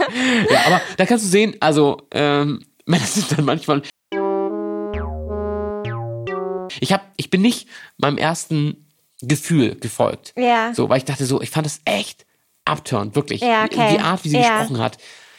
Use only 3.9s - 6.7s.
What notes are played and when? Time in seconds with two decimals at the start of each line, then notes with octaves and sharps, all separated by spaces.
4.12 G3 E4
4.49 G#3
4.94 D#2
5.29 G#3
5.85 A#2
6.27 F#3 G4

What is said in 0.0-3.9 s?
Ja, aber da kannst du sehen, also ähm, Männer sind dann manchmal.